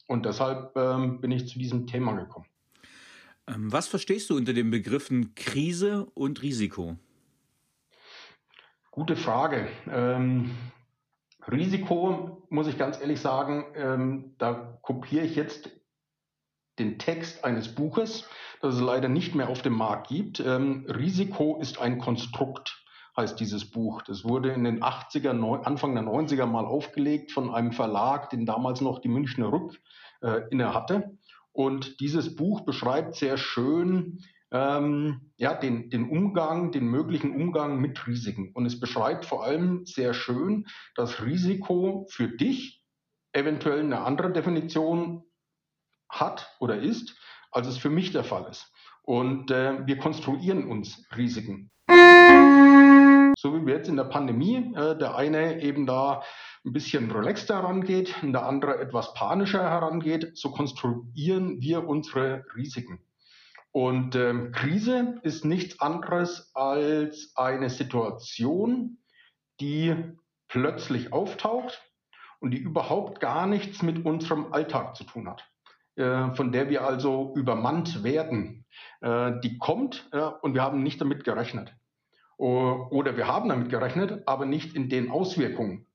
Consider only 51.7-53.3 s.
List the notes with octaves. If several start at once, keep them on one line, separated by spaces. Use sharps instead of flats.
F4
C#4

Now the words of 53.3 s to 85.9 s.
So wie wir jetzt in der Pandemie, äh, der eine eben da ein bisschen relaxter herangeht, der andere etwas panischer herangeht, so konstruieren wir unsere Risiken. Und ähm, Krise ist nichts anderes als eine Situation, die plötzlich auftaucht und die überhaupt gar nichts mit unserem Alltag zu tun hat. Äh, von der wir also übermannt werden, äh, die kommt äh, und wir haben nicht damit gerechnet. Oder wir haben damit gerechnet, aber nicht in den Auswirkungen.